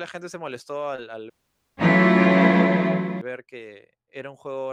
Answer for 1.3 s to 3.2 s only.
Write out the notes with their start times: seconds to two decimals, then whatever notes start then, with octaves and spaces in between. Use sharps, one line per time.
1.80 E3 F#3 A3 C#4 E4 F4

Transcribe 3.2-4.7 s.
ver que era un juego